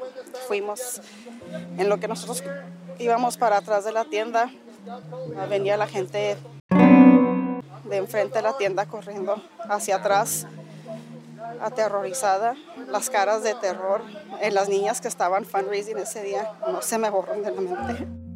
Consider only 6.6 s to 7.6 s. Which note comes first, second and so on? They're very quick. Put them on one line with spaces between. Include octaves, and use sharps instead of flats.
F#3 D4 B3 C4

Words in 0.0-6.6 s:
fuimos. En lo que nosotros íbamos para atrás de la tienda, venía la gente